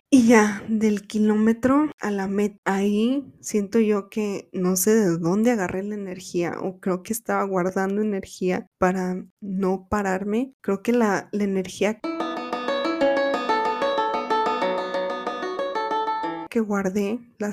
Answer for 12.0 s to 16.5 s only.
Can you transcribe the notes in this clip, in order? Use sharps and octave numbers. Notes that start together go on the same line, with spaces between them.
E4
B3
B3
B3
C#5
E4
C#4
C#5
B3
A4
B3
C#5
A4
B3
A4
B3
F#3
B3
F#3
B3
B3
F#4
C#5
A4
A4
A4
E3